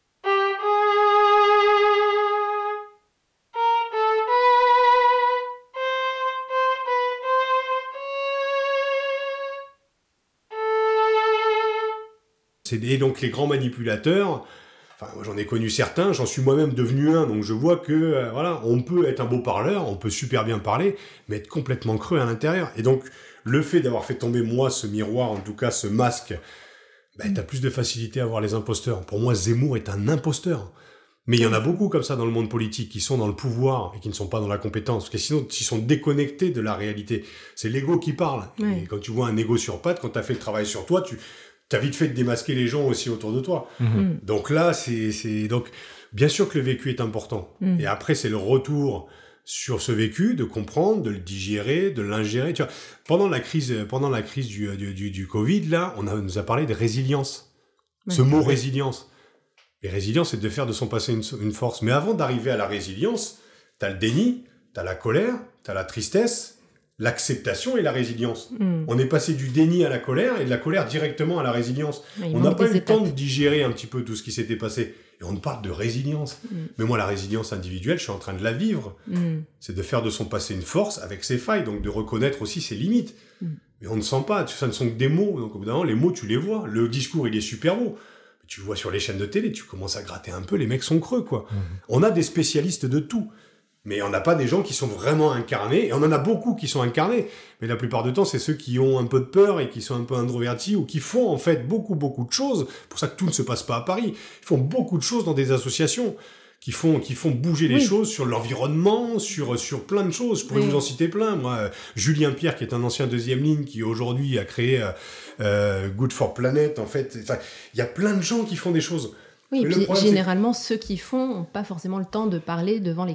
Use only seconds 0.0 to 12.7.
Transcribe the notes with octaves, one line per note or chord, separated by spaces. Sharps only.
G4
G#4
A#4
A4
B4
C5
C5
B4
C5
C#5
A4